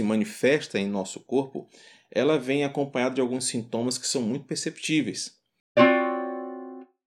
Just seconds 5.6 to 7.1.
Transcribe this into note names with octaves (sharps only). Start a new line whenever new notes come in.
C4 F4 F#4 C#5 D5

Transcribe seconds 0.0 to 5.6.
manifesta em nosso corpo, ela vem acompanhada de alguns sintomas que são muito perceptíveis.